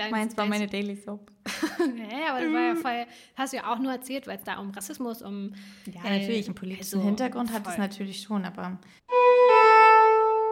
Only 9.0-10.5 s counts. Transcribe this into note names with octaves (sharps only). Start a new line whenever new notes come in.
B4
A4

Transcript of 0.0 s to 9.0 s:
Dein, Meins war meine Daily Soap. Hä, aber das war ja voll, hast du ja auch nur erzählt, weil es da um Rassismus, um. Ja, äh, natürlich, einen politischen also, Hintergrund hat es natürlich schon, aber